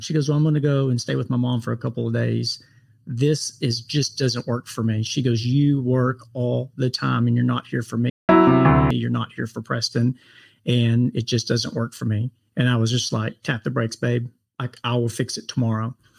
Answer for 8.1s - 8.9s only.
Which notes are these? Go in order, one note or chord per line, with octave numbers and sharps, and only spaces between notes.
F#3 E4
C3
D2